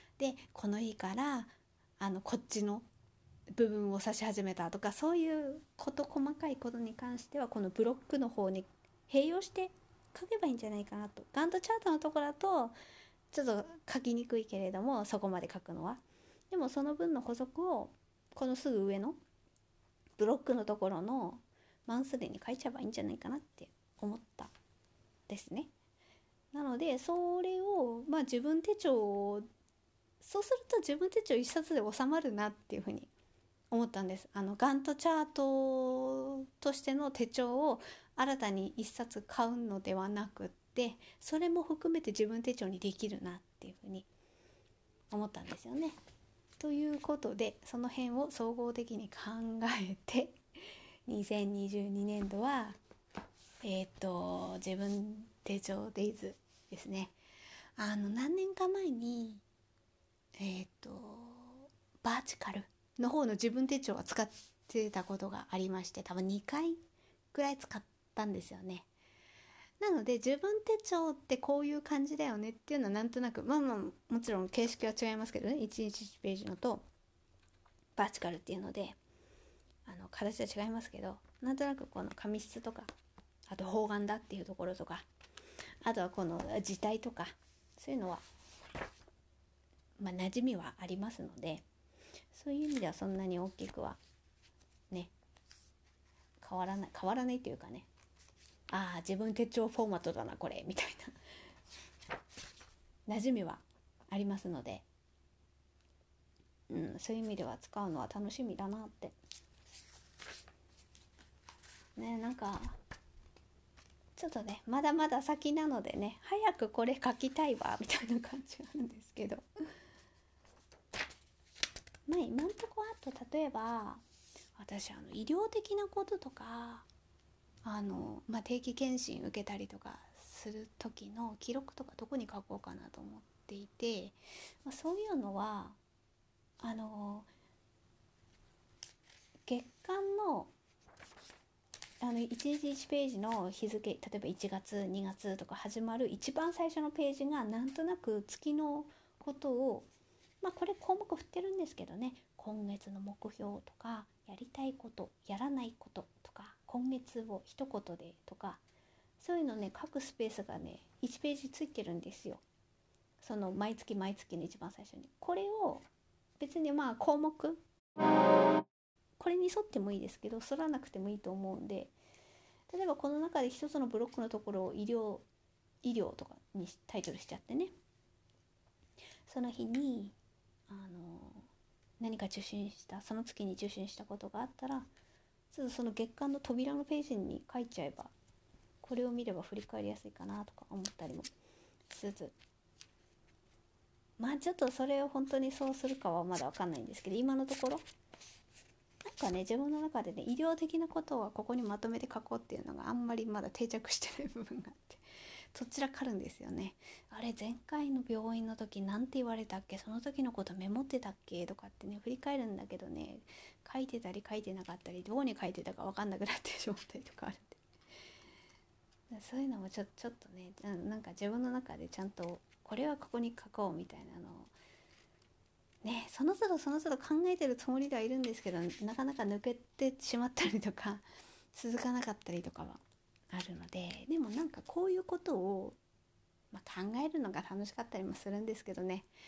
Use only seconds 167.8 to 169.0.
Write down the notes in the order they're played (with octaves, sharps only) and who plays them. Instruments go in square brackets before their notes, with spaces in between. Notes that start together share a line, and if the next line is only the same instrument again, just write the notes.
[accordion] C3 F#3 G#3 D#4